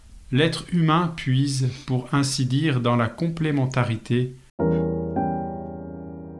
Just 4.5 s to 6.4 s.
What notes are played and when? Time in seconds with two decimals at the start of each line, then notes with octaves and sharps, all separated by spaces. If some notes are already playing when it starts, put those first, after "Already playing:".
4.59 E2 E3 G3 C#4 A#4
5.16 E2 E3 G3 C#4 G5